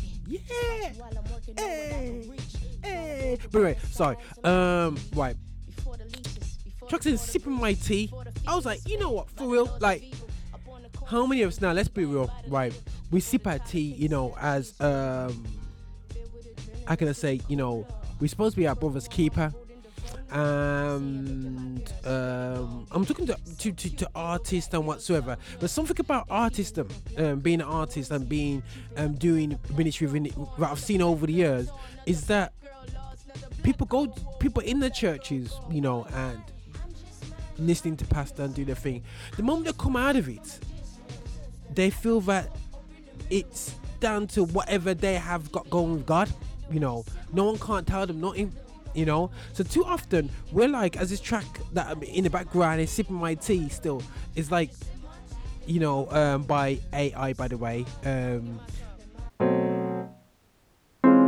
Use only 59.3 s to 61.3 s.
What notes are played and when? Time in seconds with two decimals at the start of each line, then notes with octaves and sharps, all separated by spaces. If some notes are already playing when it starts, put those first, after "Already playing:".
59.40 B2 F#3 A3 C4
61.04 E3 G#3 C4 C#4 F4